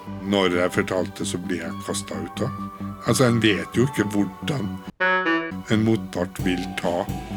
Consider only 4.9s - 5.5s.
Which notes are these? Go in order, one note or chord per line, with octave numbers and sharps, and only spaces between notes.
F#3
E3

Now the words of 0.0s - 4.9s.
når jeg fortalte, så blir jeg kasta ut av. Altså, en vet jo ikke hvordan